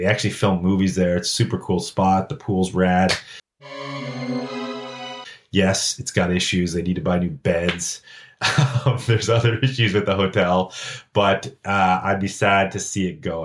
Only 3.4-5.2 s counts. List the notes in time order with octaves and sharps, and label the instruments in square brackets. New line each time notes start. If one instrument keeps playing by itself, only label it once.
[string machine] C#3 C#5 D5 B5 C6 C#7
C3 B3 C7
G#4 C5 E5 B5 D#6 E6
F#5 B5 D#6 F#6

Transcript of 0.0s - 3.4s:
They actually film movies there. It's super cool spot. The pool's rad.